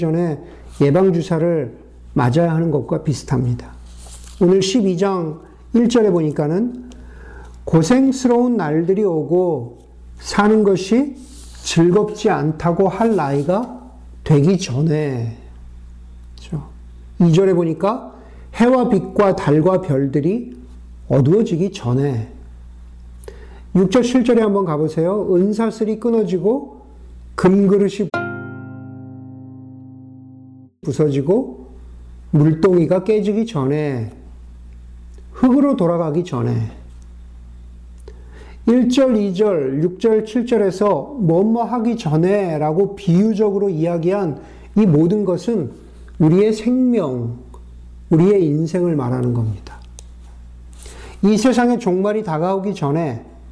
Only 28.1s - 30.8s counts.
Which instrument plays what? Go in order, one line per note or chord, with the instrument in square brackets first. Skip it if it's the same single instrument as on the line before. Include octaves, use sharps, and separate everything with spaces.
[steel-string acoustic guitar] G#2 C3 [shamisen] F4 [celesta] F6